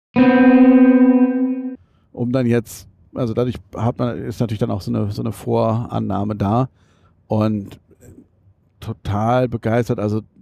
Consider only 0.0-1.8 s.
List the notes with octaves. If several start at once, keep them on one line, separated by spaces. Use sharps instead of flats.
B3 C4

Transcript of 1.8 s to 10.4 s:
um dann jetzt, also dadurch hat man, ist natürlich dann auch so eine, so eine Vorannahme da. Und total begeistert, also